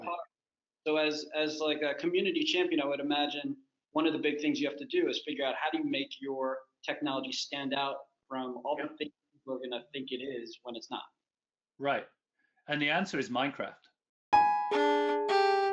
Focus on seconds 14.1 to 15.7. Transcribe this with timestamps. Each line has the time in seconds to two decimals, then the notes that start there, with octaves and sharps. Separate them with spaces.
14.33 G#5 B5
14.71 D4 G#4 A5
15.28 G4